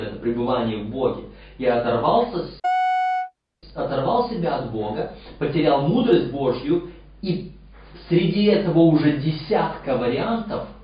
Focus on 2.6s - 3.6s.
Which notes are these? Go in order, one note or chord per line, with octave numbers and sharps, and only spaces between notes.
F#5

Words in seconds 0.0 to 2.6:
это пребывание в Боге, я оторвался,